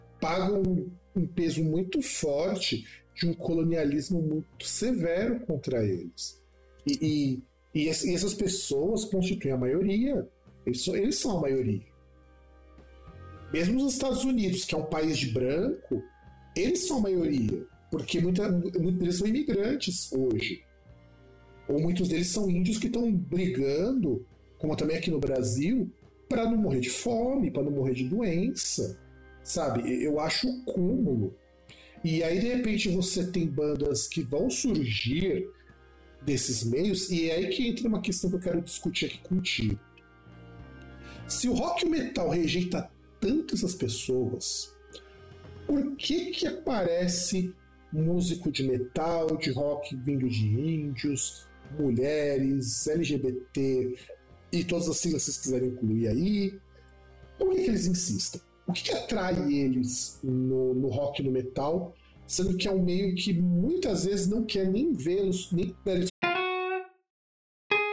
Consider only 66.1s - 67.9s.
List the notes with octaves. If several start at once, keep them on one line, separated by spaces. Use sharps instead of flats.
F4
F#4
G#4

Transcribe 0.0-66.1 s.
pagam um peso muito forte de um colonialismo muito severo contra eles. E, e, e essas pessoas constituem a maioria. Eles são, eles são a maioria. Mesmo nos Estados Unidos, que é um país de branco, eles são a maioria. Porque muita, muitos deles são imigrantes hoje ou muitos deles são índios que estão brigando, como também aqui no Brasil, para não morrer de fome, para não morrer de doença, sabe? Eu acho o cúmulo. E aí, de repente, você tem bandas que vão surgir desses meios, e é aí que entra uma questão que eu quero discutir aqui contigo. Se o rock e o metal rejeita tanto essas pessoas, por que que aparece músico de metal, de rock vindo de índios, mulheres, LGBT e todas as siglas que vocês quiserem incluir aí. Por que, que eles insistem? O que, que atrai eles no, no rock e no metal, sendo que é um meio que muitas vezes não quer nem vê-los, nem ver eles